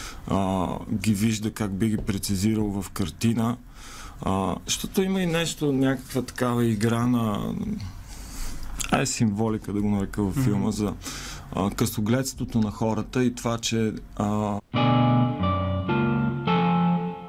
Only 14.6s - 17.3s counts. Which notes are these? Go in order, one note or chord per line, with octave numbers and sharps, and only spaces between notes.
D2 B2 D3 D5 D#5 G#5
F#2 D5
C#2 A#3 F4 A5
F3 A4 G#5 A5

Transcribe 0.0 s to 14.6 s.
а, ги вижда, как би ги прецизирал в картина. А, защото има и нещо, някаква такава игра на е символика да го нарека във филма за а, късогледството на хората и това, че а,